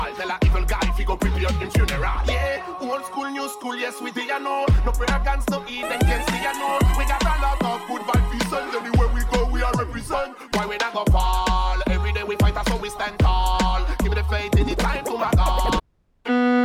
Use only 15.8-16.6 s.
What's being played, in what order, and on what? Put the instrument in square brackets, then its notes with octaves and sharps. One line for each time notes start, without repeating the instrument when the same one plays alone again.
[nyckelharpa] B3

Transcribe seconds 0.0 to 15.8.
Tell a evil guy if he go prepare him funeral. Yeah, old school, new school, yes, we do you know. No prayer guns to eat, them can see you know. We got a lot of good vibes, and anywhere we go, we are represent. Why we not go fall? Every day we fight, so we stand tall. Give me the faith in the time to my God.